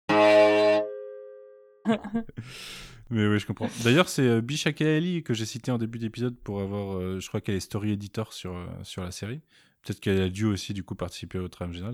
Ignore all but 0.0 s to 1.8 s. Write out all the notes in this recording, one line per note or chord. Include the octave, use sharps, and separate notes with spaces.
G#2